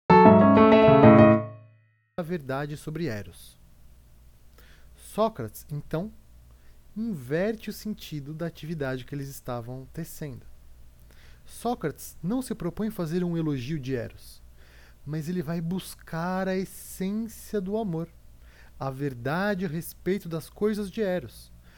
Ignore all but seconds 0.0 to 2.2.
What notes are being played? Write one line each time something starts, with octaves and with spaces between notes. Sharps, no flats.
F#3 A4
G#2 E5
C#4
A3
A3 E5
E5
C#3
A2 D#5
A2 D#5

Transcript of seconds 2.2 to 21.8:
a verdade sobre Eros. Sócrates, então, inverte o sentido da atividade que eles estavam tecendo. Sócrates não se propõe fazer um elogio de Eros, mas ele vai buscar a essência do amor, a verdade a respeito das coisas de Eros